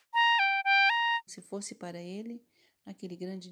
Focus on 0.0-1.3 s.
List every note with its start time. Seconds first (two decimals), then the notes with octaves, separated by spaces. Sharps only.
0.14 A#5
0.39 G5
0.65 G5
0.90 A#5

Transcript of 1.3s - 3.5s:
se fosse para Ele, naquele grande